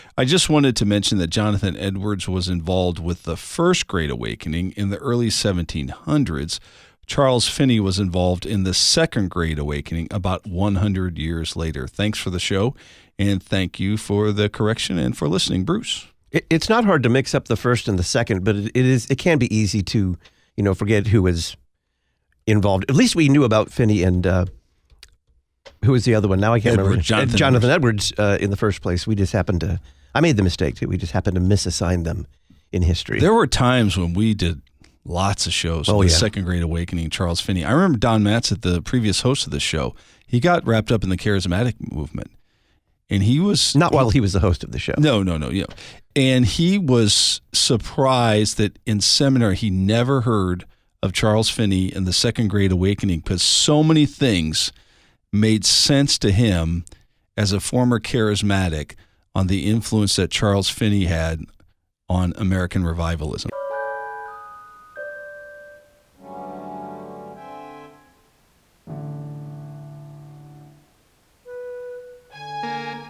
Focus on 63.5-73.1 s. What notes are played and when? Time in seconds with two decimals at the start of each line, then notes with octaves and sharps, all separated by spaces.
63.52 C#5 D5 B5 D6 F6
63.70 A4 G#5 B5 F#6 G6
64.26 D#6 F#6
64.96 C5 D5 G6
66.16 G2 D3 F#3 G3 A3 C#4
67.34 D3 C4 E5 G5 G#5
68.87 A1 D3
71.46 B4
72.33 D3 G#5
72.63 A#3